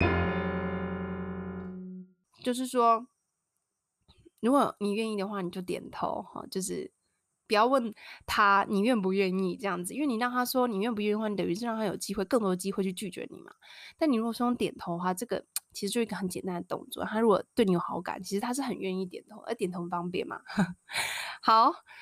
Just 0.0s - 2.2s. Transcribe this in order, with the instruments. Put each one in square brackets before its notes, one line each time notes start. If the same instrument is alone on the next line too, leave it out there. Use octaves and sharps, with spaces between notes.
[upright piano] F1 F4 D#7 [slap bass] F2
[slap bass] F#3